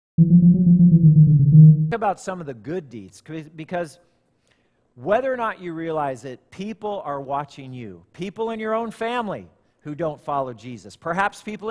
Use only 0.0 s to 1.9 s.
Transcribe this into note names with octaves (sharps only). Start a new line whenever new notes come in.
E3
F3
F3
F#3
F3
F3
E3
D#3
D#3
D3
C#3
D#3